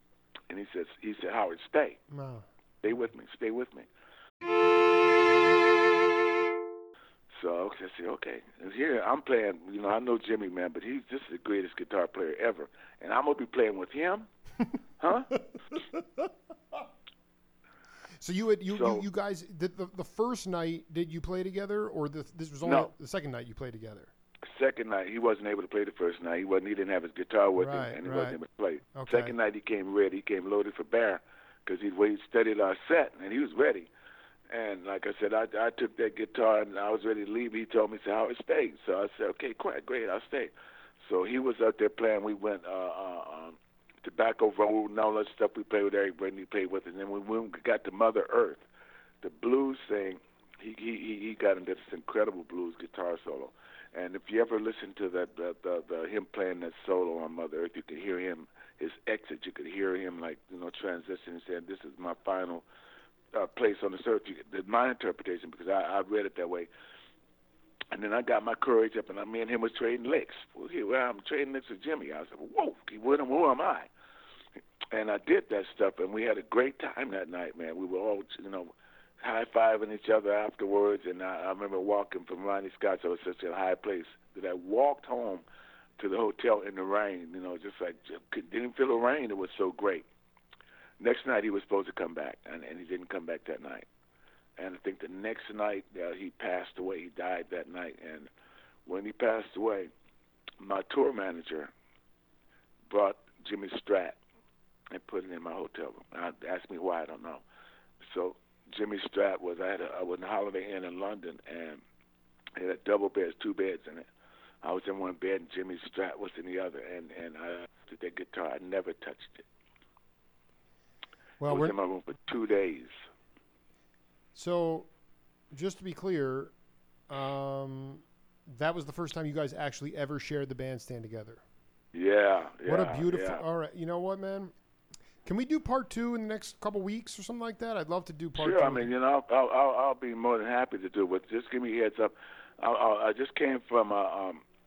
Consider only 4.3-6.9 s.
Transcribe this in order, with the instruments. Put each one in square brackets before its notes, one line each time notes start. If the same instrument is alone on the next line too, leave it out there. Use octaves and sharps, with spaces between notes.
[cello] F4 A4